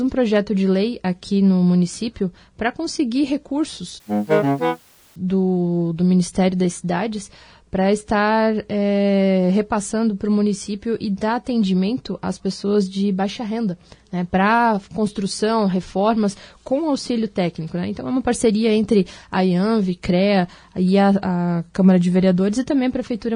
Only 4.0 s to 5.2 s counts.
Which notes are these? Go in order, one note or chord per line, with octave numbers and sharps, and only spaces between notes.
G#2
D#3 G#3
C#3
E3 B3